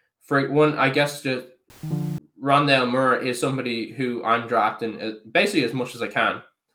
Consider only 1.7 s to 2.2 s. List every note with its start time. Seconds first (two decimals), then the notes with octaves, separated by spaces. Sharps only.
1.83 D#3
1.91 D3 F3